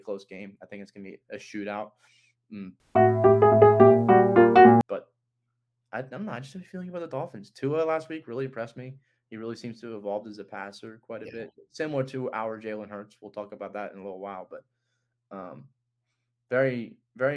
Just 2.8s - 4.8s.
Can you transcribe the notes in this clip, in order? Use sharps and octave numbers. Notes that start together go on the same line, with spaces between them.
A2 F#4
A2 G4
G#4
A2
G#4
A#2 G4
G3 F#4
A#3 F4
F#4
A#2